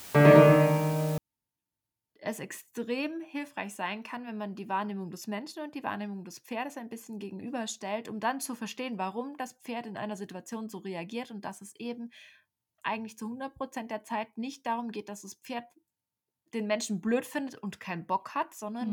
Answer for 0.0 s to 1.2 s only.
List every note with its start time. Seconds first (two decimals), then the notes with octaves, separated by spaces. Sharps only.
0.14 D3
0.25 D#3
0.35 D#3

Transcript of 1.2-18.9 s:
es extrem hilfreich sein kann, wenn man die Wahrnehmung des Menschen und die Wahrnehmung des Pferdes ein bisschen gegenüberstellt, um dann zu verstehen, warum das Pferd in einer Situation so reagiert und dass es eben eigentlich zu 100 Prozent der Zeit nicht darum geht, dass das Pferd den Menschen blöd findet und keinen Bock hat, sondern mhm.